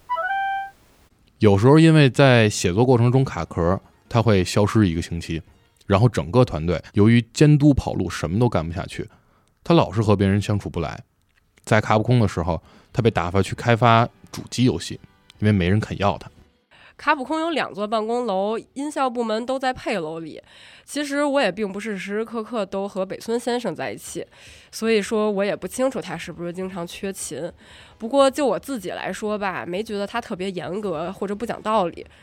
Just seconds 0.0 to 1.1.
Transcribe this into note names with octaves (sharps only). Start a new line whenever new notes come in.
B5
E5
F#5
G5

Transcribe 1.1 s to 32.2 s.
有时候因为在写作过程中卡壳，他会消失一个星期。然后整个团队由于监督跑路，什么都干不下去。他老是和别人相处不来。在卡普空的时候，他被打发去开发主机游戏，因为没人肯要他。卡普空有两座办公楼，音效部门都在配楼里。其实我也并不是时时刻刻都和北村先生在一起，所以说我也不清楚他是不是经常缺勤。不过就我自己来说吧，没觉得他特别严格或者不讲道理。